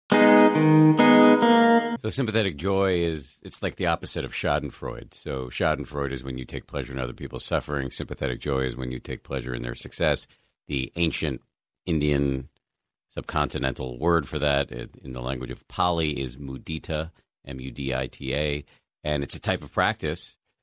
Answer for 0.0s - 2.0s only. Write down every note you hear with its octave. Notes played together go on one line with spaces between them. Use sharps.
G#3 B3 D#4 G#4
D#3
G#3 B3 D#4 G#4
A#3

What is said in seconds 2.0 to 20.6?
So sympathetic joy is it's like the opposite of Schadenfreude. So Schadenfreude is when you take pleasure in other people's suffering. Sympathetic joy is when you take pleasure in their success. The ancient Indian subcontinental word for that in the language of Pali is mudita, M U D I T A, and it's a type of practice